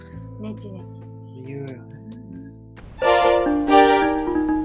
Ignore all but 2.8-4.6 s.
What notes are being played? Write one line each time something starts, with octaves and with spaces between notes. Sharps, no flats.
F4 A#4 C5 D5 A5
C5
D4
D4 G4 A#4 D5 G5
D#4
F4
D#4
D#4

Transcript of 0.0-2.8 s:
し、ネチネチ言うよね。